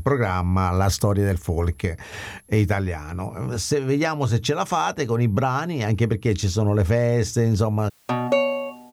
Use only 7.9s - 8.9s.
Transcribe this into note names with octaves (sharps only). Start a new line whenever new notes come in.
B2
C#5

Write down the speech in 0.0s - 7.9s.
programma La storia del folk italiano. Se, vediamo se ce la fate con i brani, anche perché ci sono le feste, insomma,